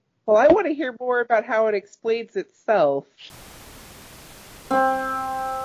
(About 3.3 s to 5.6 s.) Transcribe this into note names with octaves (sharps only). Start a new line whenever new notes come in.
C4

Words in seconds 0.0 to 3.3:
Well, I want to hear more about how it explains itself.